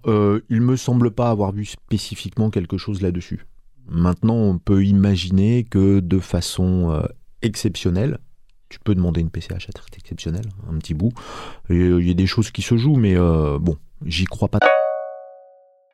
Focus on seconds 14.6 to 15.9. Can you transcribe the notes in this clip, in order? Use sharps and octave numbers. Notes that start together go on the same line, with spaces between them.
C#5 D#5 F#5